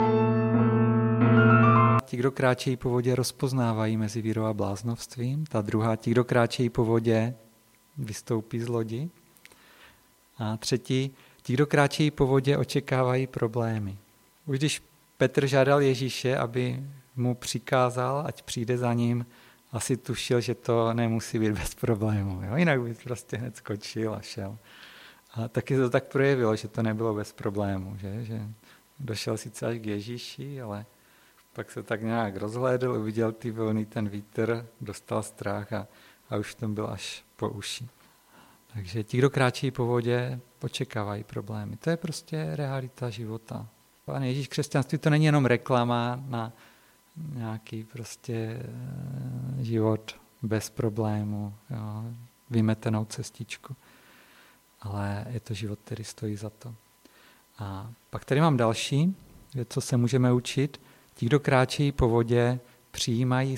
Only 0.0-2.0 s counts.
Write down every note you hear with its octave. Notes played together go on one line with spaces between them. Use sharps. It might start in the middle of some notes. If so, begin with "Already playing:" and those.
Already playing: A#2 A3 A5
A#2 A3
A#2 A3
F6
E6
D6
C6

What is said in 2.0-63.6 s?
ti, kdo kráčejí po vodě, rozpoznávají mezi vírou a bláznovstvím. Ta druhá, ti, kdo kráčejí po vodě, vystoupí z lodi. A třetí, ti, kdo kráčejí po vodě, očekávají problémy. Už když Petr žádal Ježíše, aby mu přikázal, ať přijde za ním, asi tušil, že to nemusí být bez problémů. Jo? Jinak by prostě hned skočil a šel. A taky to tak projevilo, že to nebylo bez problémů. Že, že došel sice až k Ježíši, ale pak se tak nějak rozhlédl, uviděl ty vlny, ten vítr, dostal strach a, a už tam byl až po uši. Takže ti, kdo kráčí po vodě, očekávají problémy. To je prostě realita života. Pane Ježíš, křesťanství to není jenom reklama na nějaký prostě eh, život bez problému, jo, vymetenou cestičku. Ale je to život, který stojí za to. A pak tady mám další, co se můžeme učit. Ti, kdo kráčejí po vodě, přijímají